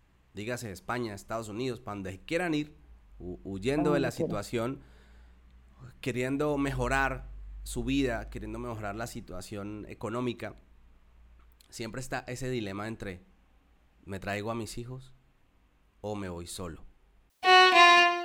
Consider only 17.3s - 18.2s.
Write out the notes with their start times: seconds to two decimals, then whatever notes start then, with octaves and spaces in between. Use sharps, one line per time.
17.45 F#4
17.74 F4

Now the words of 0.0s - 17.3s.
dígase España, Estados Unidos, para donde quieran ir, huyendo de la situación, queriendo mejorar su vida, queriendo mejorar la situación económica, siempre está ese dilema entre ¿me traigo a mis hijos o me voy solo?